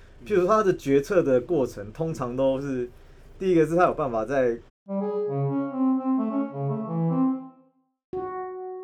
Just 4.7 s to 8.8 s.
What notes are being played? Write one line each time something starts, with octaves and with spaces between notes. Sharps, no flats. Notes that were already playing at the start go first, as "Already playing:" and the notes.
G3
G#4
C#3
C#4
C4
C4
A3
C#4
C#3
A3
E3
C4
F#4